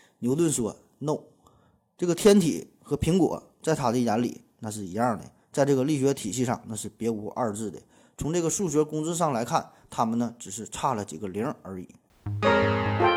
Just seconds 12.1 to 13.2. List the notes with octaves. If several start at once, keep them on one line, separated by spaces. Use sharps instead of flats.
G#2
F2 G#3 A#4 C#5 D#6
G#2
G#2
F4 A4 G5